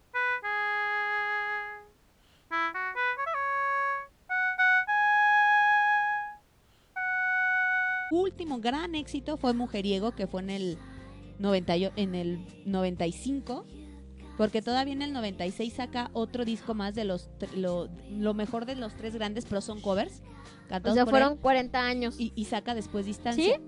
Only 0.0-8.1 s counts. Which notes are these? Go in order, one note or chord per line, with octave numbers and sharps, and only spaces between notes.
B4
G#4
E4
F#4
B4
C#5
E5
C#5
F#5
F#5
G#5
F#5